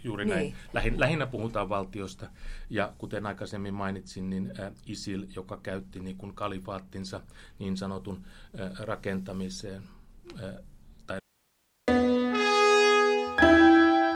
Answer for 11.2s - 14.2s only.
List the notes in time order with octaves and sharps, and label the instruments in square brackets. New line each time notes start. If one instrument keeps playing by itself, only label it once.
[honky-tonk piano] B3
[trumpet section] G#4
[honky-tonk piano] E4 G#6 [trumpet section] G5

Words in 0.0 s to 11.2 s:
juuri niin. näin. Lähin, lähinnä puhutaan valtiosta, ja kuten aikaisemmin mainitsin, niin ISIL, joka käytti niin kuin kalifaattinsa niin sanotun rakentamiseen tai